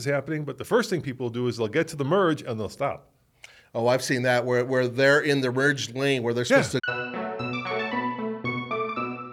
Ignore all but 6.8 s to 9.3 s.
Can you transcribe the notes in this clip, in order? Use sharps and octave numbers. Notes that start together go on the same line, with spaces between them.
F#6
B2 E6
F#3 A3
B2 E6
D6
F#3 C#6
A3
A5
B2 B5
A3
B2 C#6
A3 D6
D6
B2 E6